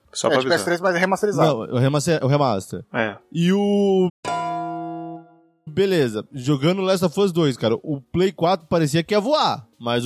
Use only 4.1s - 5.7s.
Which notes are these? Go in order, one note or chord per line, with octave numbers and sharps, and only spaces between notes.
E3 F5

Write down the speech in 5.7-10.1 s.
Beleza, jogando Last of Us 2, cara, o Play 4 parecia que ia voar, mas